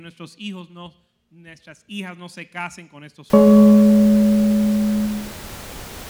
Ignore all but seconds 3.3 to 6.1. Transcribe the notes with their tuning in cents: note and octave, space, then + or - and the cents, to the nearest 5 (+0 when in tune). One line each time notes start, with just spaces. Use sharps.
G#3 +25 C#5 +30